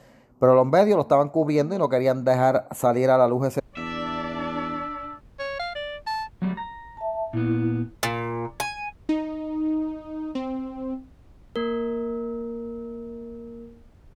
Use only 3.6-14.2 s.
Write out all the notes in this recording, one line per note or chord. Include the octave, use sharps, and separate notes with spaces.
E2 D4 D5 E5
C#5
F5
D5
A5
F#3 G3 A3
A#5
E5 A5
A#2 B3 E4
A#2
G#5
D#4
C4
A#3 A#4